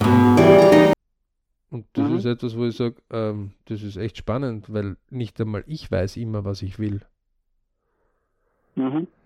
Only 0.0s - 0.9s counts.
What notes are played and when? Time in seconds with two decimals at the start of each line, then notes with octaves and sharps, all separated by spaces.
0.01 G#2 B2
0.37 E3 G3 G#4 D5
0.58 F5 A#5
0.72 D#4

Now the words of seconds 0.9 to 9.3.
Und das mhm. ist etwas, wo ich sage, ähm, das ist echt spannend, weil nicht einmal ich weiß immer, was ich will. Mhm.